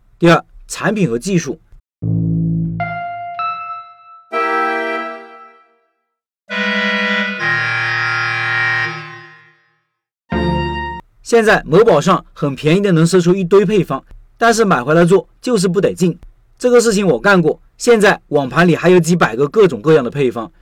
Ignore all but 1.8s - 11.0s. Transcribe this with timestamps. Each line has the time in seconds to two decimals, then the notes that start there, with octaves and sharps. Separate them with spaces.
2.02 A1
2.80 F5
3.39 E6
4.32 A#3 E4 G4 E5 G5
6.50 G3 G#3 B4 E5
7.39 A#2 D#3 F4 G#6 A#6
10.32 D2 F3 A#5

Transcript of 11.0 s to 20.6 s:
现在某宝上很便宜的能搜出一堆配方，但是买回来做就是不得劲。这个事情我干过。现在网盘里还有几百个各种各样的配方。